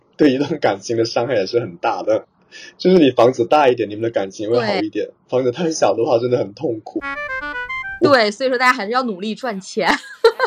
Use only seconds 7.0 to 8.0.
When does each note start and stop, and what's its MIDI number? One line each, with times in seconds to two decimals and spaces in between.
7.02 7.14 61
7.16 7.26 74
7.29 7.39 72
7.42 7.51 62
7.53 7.64 71
7.69 7.83 84
7.83 7.95 79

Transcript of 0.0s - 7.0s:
对一段感情的伤害也是很大的。就是你房子大一点，你们的感情会好一点；房子太小的话，真的很痛苦。